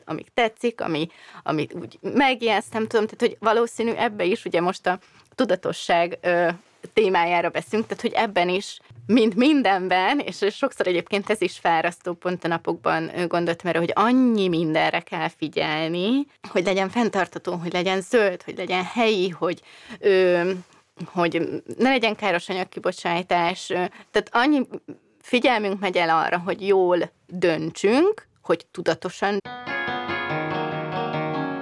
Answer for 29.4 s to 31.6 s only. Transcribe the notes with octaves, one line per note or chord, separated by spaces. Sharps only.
B3
F4 G#4 C#5
B3
F4 G#4 C#5
D#3
F#3 A#3
D#3
F#3 A#3
D#3
F#3 C#4